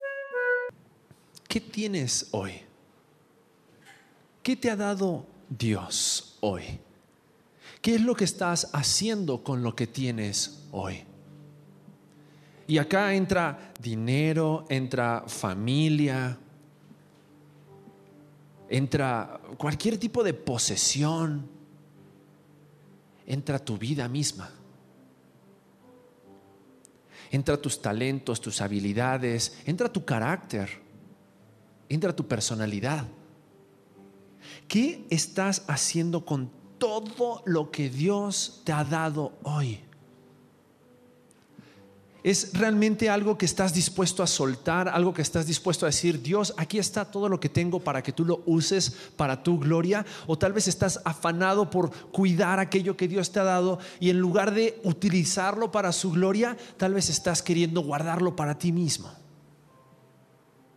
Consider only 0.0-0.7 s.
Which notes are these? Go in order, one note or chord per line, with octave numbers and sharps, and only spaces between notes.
C#5
B4